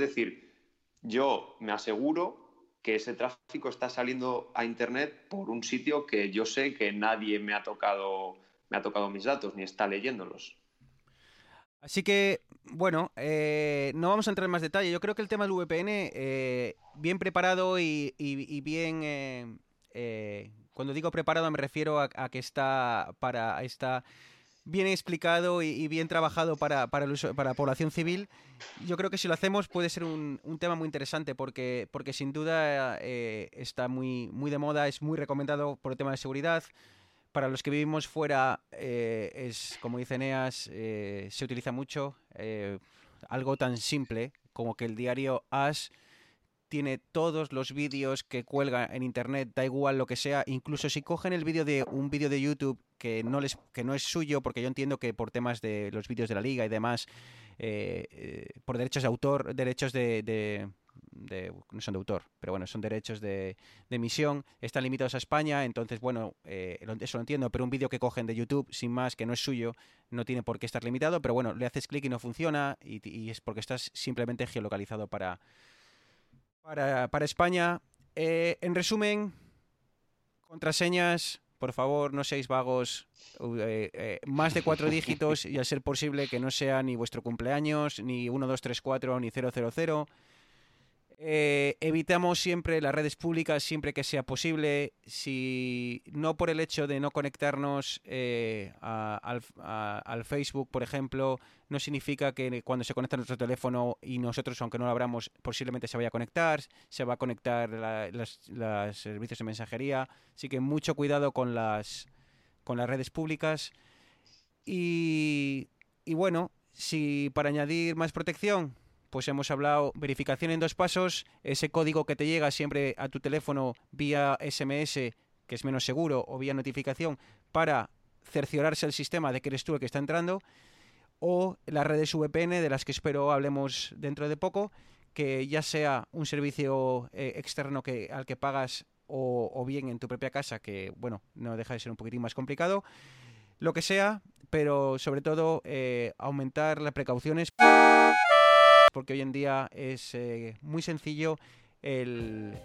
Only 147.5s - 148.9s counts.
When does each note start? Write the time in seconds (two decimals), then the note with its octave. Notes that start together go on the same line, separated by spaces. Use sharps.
147.60 A#3 D#4 G4 F#5 G#5
148.24 F5
148.30 D5 E5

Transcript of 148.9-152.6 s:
porque hoy en día es eh, muy sencillo el,